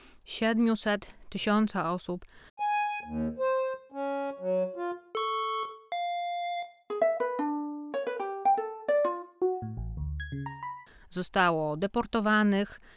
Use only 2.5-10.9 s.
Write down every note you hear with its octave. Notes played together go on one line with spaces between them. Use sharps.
G#5
D#2
C5
C#4
F#3
F4
A4 C#6
F5
G#4
E5
B4
D4
C#5
B4
G4
G5
A4
D5
F4
F#4
A2
A1
D2
G#6
C#3
A#5
B5